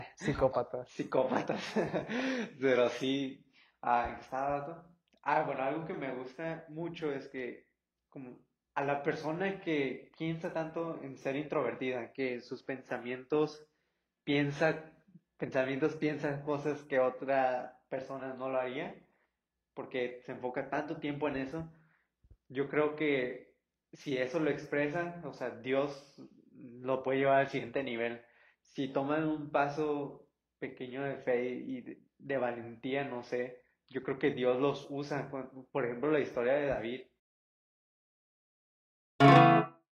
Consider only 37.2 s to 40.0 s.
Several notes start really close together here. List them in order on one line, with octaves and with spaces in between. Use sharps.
C#3 A3 F3 B3 E3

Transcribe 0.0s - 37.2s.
psicópata. Psicópata. Pero sí, ah, estaba Ah, bueno, algo que me gusta mucho es que como a la persona que piensa tanto en ser introvertida, que sus pensamientos piensa, pensamientos piensan cosas que otra persona no lo haría, porque se enfoca tanto tiempo en eso, yo creo que si eso lo expresa, o sea, Dios lo puede llevar al siguiente nivel. Si toman un paso pequeño de fe y de valentía, no sé, yo creo que Dios los usa. Por ejemplo, la historia de David